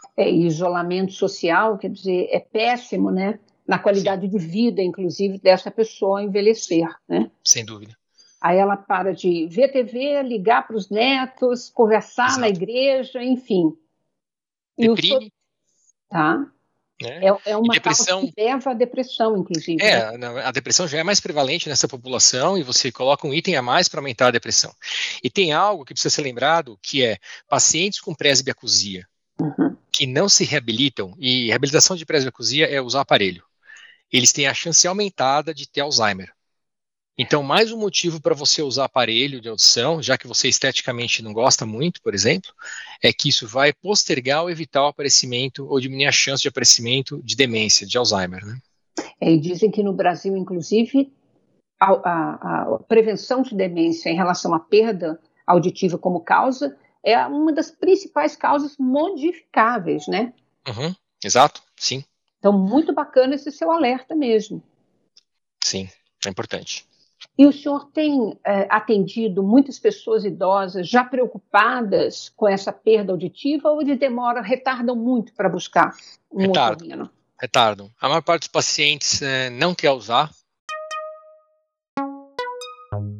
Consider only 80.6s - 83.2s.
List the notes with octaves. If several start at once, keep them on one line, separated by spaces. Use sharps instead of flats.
D#5
D#5
C#4
B4
D#6
G#2